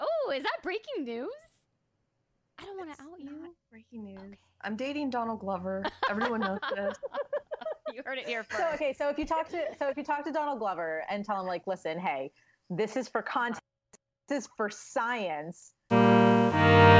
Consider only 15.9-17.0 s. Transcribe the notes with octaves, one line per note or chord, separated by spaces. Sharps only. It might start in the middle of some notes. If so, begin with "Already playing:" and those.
Already playing: A#2 G3 A#3
G2 D#3 A#3 D#4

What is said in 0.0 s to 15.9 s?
Oh, is that breaking news? I don't want to out you. Breaking news. Okay. I'm dating Donald Glover. Everyone knows this. You heard it here first. So okay, so if you talk to so if you talk to Donald Glover and tell him like, listen, hey, this is for content, this is for science.